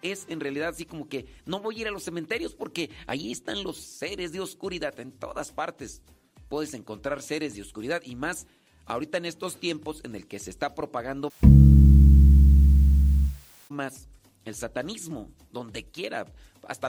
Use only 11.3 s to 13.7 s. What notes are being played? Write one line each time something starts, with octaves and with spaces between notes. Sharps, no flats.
C#2 D#3